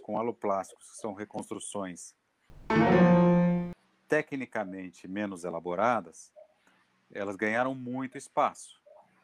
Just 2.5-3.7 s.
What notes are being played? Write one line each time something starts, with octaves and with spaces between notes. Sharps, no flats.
A3
E3
A#3
F#3
F3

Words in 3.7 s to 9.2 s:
tecnicamente menos elaboradas, elas ganharam muito espaço.